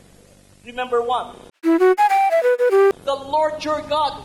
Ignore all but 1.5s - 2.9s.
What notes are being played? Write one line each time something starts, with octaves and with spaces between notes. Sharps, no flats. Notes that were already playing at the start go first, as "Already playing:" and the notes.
E4
F#4
G#5
G5
E5
B4
B4
G4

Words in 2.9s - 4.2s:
The Lord your God.